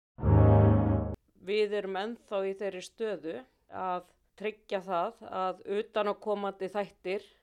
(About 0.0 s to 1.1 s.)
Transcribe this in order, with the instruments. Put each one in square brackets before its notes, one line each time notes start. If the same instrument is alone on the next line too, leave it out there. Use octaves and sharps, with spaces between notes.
[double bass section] D#2 G#2 C#4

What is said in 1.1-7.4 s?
Við erum enþá í þeirri stöðu að tryggja það að utan á komandi þættir